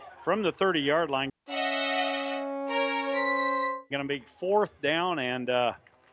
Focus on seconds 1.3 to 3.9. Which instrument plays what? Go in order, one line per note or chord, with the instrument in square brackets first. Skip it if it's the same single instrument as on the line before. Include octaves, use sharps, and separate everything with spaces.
[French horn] C#4 [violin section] D#5 E5 F#5
[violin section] A#4 C#5
[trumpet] C5 [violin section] B6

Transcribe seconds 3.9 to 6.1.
Going to be fourth down and uh,